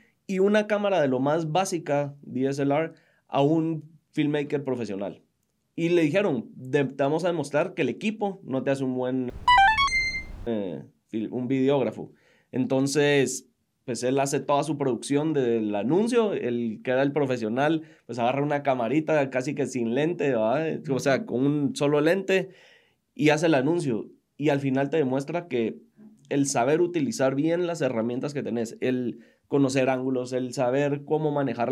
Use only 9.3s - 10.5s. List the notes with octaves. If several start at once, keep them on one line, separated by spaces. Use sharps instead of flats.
B5
G5
A5
C#6
C7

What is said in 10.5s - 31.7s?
eh, un videógrafo. Entonces, pues él hace toda su producción del anuncio, el que era el profesional, pues agarra una camarita casi que sin lente, o sea, con un solo lente y hace el anuncio. Y al final te demuestra que el saber utilizar bien las herramientas que tenés, el conocer ángulos, el saber cómo manejar